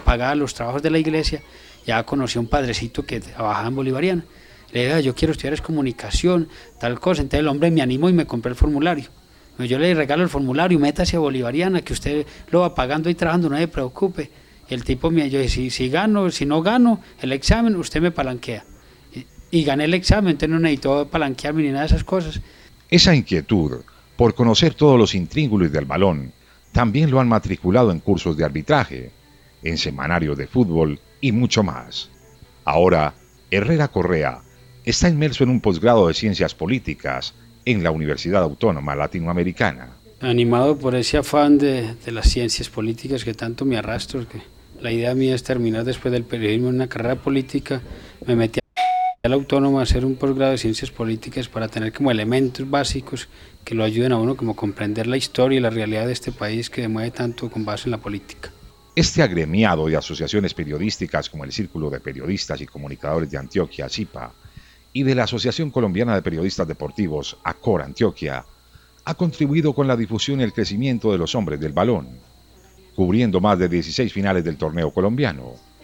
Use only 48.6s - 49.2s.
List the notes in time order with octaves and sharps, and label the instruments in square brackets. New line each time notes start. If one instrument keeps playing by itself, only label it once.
[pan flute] F#5